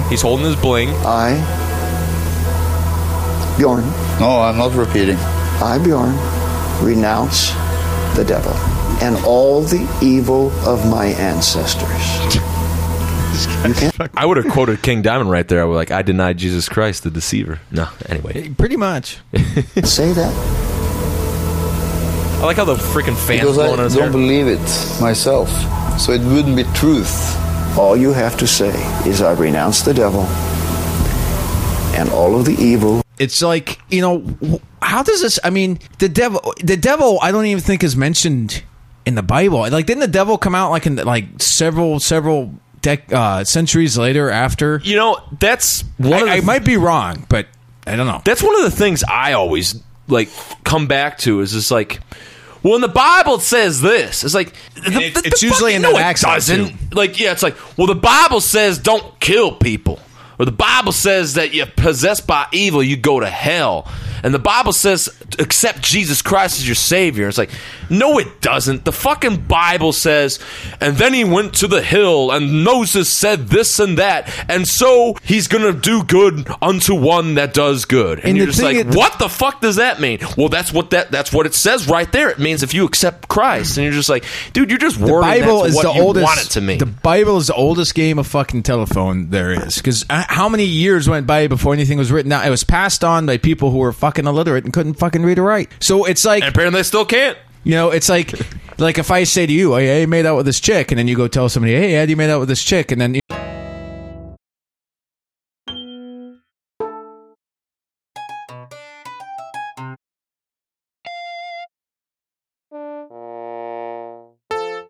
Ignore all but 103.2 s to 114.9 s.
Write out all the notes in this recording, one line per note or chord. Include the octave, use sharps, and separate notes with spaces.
C#2 F#2 E3 G#3 E4 C#5 D#5
B3 G7
A4
G#5
G#5
B2
D4
B4
G5
E5
G#5
C3
F5
D4
A#2
F3 A4